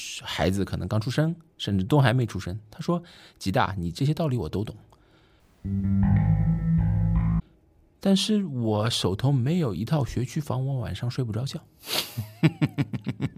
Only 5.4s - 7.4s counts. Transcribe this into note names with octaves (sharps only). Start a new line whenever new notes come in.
G2
G2
G#1
E3
E3
E3
G#1
E3
A1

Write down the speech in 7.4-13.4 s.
但是我手头没有一套学区房，我晚上睡不着觉。